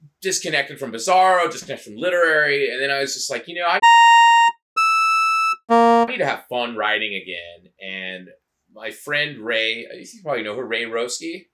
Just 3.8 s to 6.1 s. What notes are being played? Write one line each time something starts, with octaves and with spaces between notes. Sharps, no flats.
A#5
E6
A#3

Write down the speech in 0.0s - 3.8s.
disconnected from Bizarro, disconnected from literary, and then I was just like, you know, I